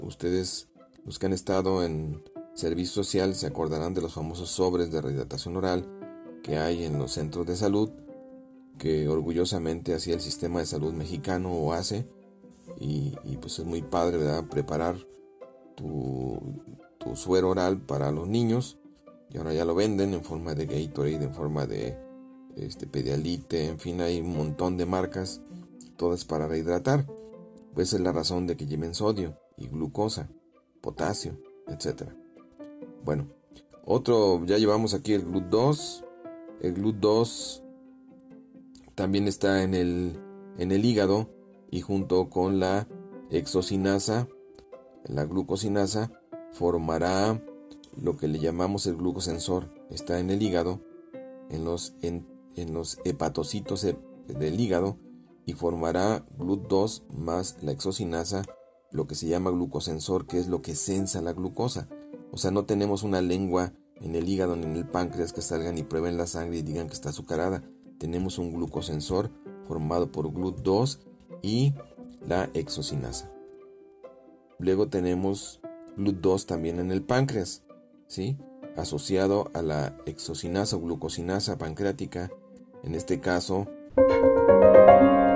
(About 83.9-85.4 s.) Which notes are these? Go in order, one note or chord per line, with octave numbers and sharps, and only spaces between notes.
C#4 C5
A#4
C#4 C5
A#4
G3 A#4 C#5
C5 D#5
G3 C5 D#5
C#5 F5
C#4